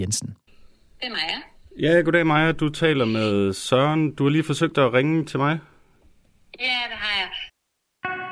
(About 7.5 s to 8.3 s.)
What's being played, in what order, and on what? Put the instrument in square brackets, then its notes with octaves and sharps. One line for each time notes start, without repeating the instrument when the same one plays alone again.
[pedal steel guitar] F#4